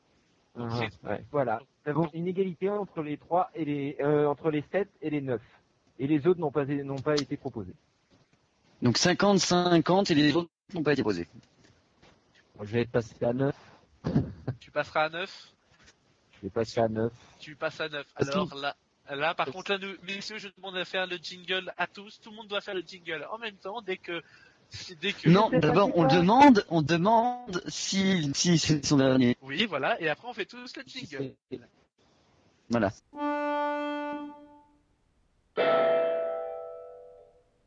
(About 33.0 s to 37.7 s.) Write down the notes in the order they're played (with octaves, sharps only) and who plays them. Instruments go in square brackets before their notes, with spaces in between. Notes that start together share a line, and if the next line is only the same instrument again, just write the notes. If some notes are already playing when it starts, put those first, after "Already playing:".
[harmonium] D4
[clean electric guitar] A4 B4 D5 E5 F5 G5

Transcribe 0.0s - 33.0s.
Ah, ouais. Voilà. Nous avons une égalité entre les 3 et les, euh, entre les 7 et les 9. Et les autres n'ont pas, n'ont pas été proposés. Donc 50-50 et les autres n'ont pas été posés. Je vais passer à 9. Tu passeras à 9. Je vais passer à 9. Tu passes à 9. Parce Alors là, là, par contre, là, nous, messieurs, je demande à faire le jingle à tous. Tout le monde doit faire le jingle en même temps dès que, dès que. Non, d'abord on demande, on demande si, si c'est son dernier. Oui, voilà. Et après, on fait tous le jingle. Voilà.